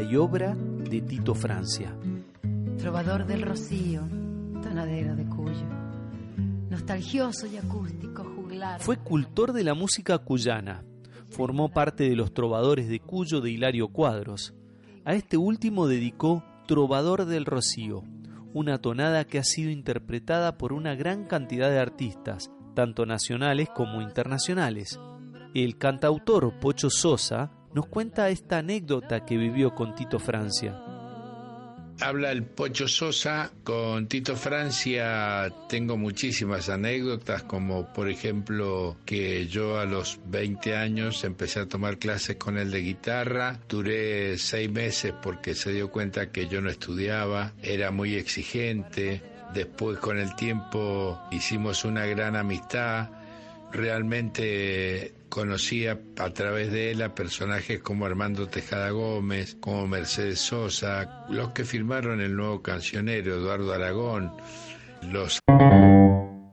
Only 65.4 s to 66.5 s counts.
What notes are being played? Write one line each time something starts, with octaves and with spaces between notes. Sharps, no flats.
C#3
C#3
G2
G2